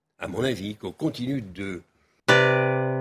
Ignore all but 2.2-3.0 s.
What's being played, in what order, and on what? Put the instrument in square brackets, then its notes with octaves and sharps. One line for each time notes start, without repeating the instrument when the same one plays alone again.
[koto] C3 B4 D5